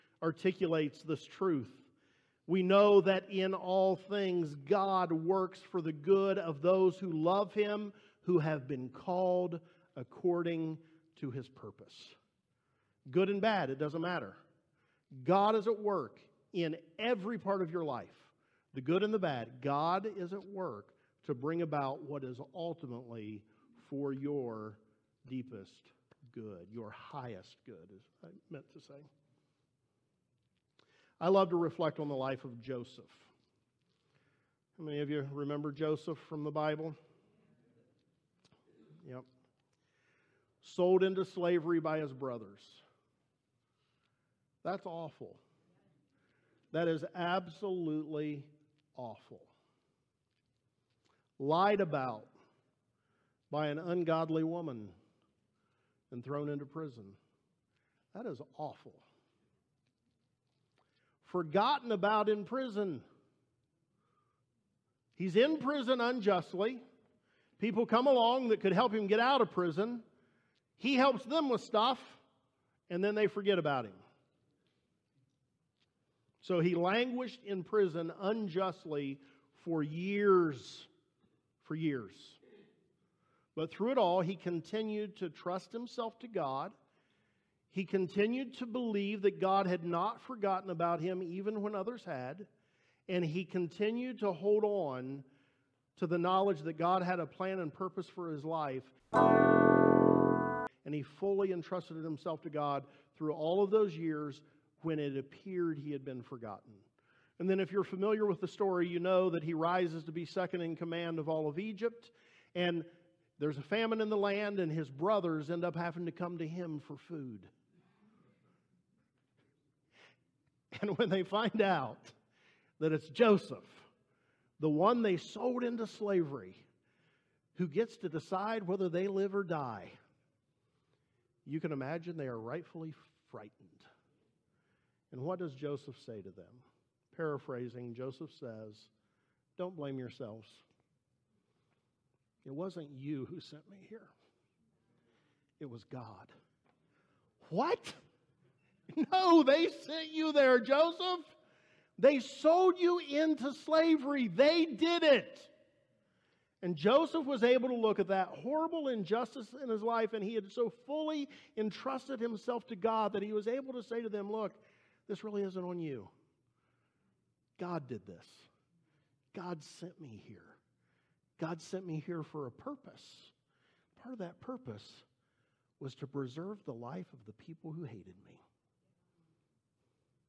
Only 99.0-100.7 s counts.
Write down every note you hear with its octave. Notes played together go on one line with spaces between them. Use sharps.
F1 A3 B3 D4